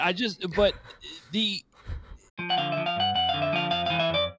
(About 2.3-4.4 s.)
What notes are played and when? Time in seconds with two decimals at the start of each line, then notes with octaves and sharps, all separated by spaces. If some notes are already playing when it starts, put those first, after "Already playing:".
2.39 F3
2.50 F#5
2.58 D3 F5
2.72 E5
2.77 F3
2.86 F5
2.96 G2 F#5
3.15 F2 F#5
3.29 D3 F5
3.42 E5
3.53 F3 F5
3.71 F2 F5
3.86 E3 F5
4.00 E5
4.09 F2 D5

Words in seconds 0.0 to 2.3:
But I just but the